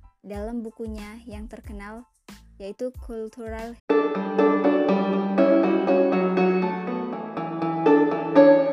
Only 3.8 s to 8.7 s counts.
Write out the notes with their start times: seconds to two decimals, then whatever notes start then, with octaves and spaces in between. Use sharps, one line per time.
3.89 D4 A4
4.15 G3
4.38 D4 A4
4.64 D4 F#4
4.89 G3
5.13 G3
5.38 C#4 E4
5.63 G3 F#4
5.87 C#4 F#4
6.12 F#3 F#4
6.37 F#3 F#4
6.62 A3
6.87 B3
7.13 E3
7.37 E3
7.62 E3
7.86 D4 A4
8.11 E3
8.35 D4 C#5